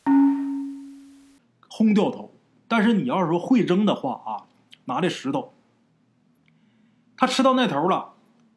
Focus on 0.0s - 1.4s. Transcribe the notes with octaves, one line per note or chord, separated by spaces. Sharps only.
C#4